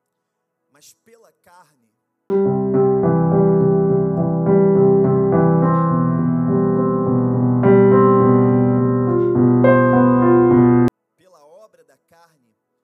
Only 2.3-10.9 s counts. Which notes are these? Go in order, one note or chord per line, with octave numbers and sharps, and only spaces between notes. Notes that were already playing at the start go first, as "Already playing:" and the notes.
Already playing: G3
C3
C3
E3
G3
C3
C3
E3
G3
C3
C3
E3
C4
B2
B2
G3
C4
B2
B2
G3
C4
B2
B2
G3
F4
B2
C5
B3
F4
B2